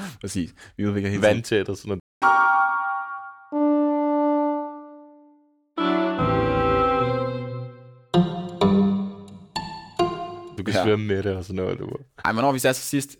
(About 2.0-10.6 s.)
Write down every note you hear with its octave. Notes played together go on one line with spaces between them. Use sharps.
G5 A#5 C#6 D6 F6
D4
F#3 D4 E4 E5
A1 D#2 E3 C4 C#4 G4 B4
B2 C5
F3
G2
A5
F4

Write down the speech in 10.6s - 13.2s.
Du kan Ja. svømme med det og sådan noget. Du. Ej, hvornår har vi sat sig sidst?